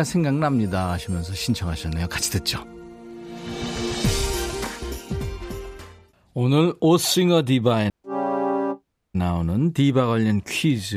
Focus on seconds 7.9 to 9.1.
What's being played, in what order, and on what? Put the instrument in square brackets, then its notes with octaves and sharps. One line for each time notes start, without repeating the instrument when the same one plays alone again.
[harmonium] C#3 G3 C#4 G4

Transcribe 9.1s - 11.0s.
나오는 디바 관련 퀴즈